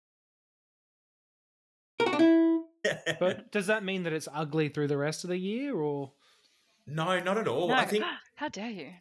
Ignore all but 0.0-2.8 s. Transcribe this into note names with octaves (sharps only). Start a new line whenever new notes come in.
A#4
F#4
D4
E4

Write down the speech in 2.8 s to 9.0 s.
but does that mean that it's ugly through the rest of the year, or? No, not at all. No. I think. How dare you?